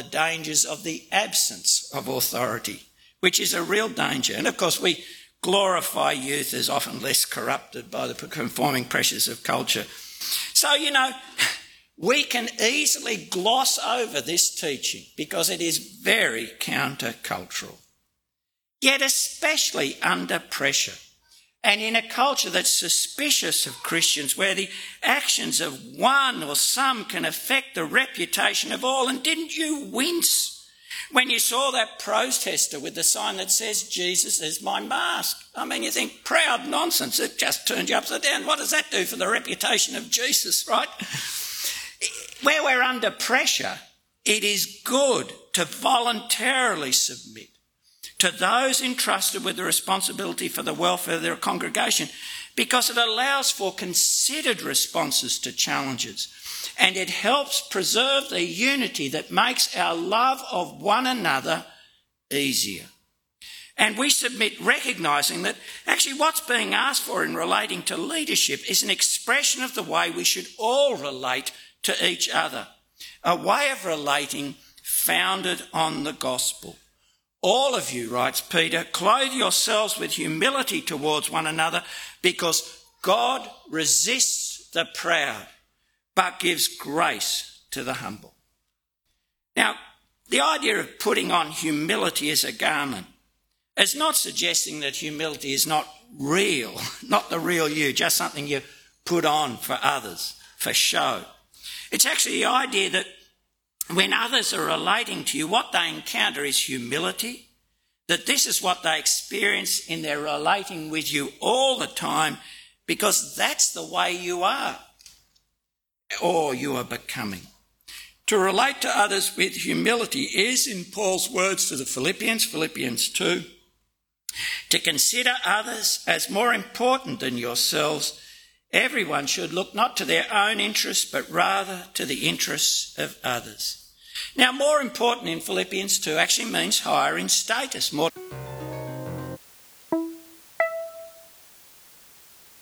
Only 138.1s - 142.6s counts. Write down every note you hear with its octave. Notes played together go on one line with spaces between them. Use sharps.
F#4
C2
A5
D#4
C#5
C4
F1
C4
E4
E5